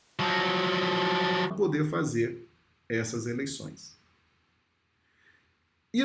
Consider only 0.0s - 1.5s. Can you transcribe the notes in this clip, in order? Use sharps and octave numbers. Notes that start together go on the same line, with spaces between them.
F3 F#3